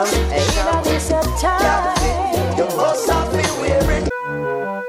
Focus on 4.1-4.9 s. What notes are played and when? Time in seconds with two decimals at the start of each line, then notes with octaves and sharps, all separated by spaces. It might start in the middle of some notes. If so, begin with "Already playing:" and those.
Already playing: B4
4.21 D2
4.41 C#3
4.61 G3